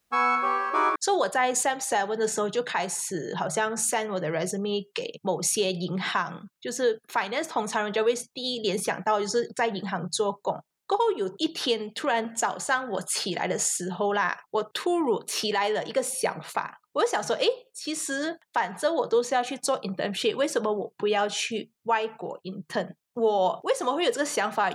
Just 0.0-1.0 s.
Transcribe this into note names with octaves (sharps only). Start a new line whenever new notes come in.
B3 G#5 C#6 E6
G4 C#5
D#4 E4 F#4 G#4 G#5 D6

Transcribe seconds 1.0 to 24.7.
所以我在 sem seven 的时候就开始好像 send 我的 resume 给某些银行，就是 finance 通常人就会第一联想到就是在银行做工。过后有一天突然早上我起来的时候啦，我突如起来了一个想法。我就想说，哎，其实反正我都是要去做 internship，为什么我不要去外国 intern？我为什么会有这个想法？